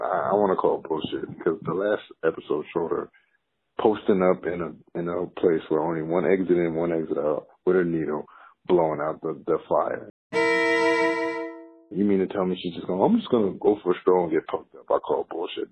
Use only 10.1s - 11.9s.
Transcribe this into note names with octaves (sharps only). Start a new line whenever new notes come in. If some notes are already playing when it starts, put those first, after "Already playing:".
E4 A#4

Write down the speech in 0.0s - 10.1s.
I, I want to call it bullshit because the last episode showed her posting up in a in a place where only one exit in, one exit out, with a needle blowing out the the fire.